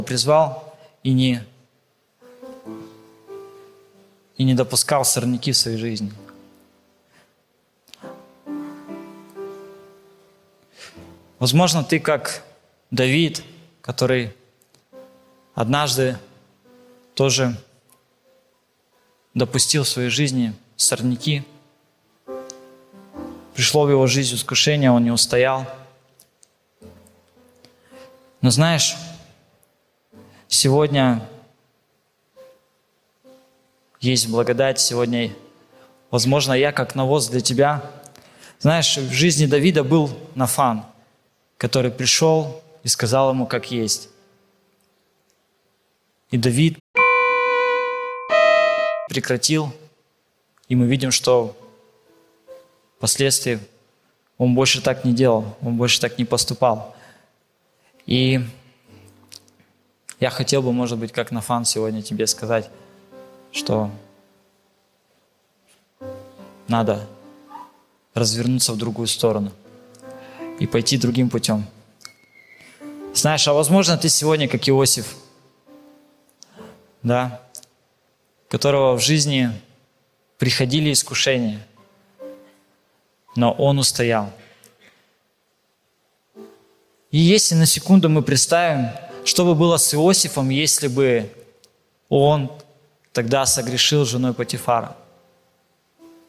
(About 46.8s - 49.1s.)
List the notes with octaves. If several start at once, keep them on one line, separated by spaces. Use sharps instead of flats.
B4 C6 D7
D#5 E5